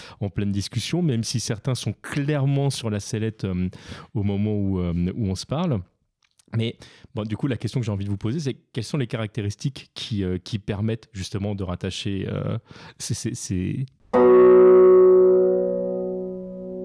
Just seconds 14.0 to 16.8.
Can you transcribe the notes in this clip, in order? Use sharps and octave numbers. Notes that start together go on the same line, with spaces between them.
B2 F#3 D#5 B5